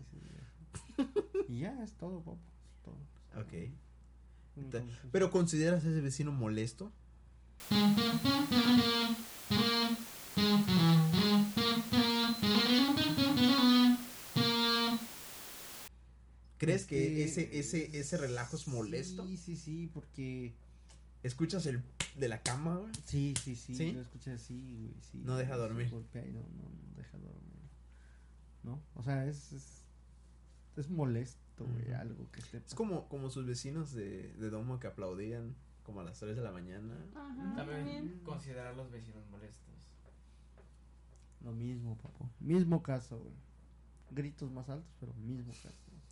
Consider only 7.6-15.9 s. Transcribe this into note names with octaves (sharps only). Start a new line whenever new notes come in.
G#3
A#3
C#4
B3
A#3
B3
A#3
G#3
A#3
G#3
F#3
E3
F#3
G#3
A#3
B3
A#3
G#3
A#3
B3
C#4
D#4
C#4
B3
C#4
B3
A#3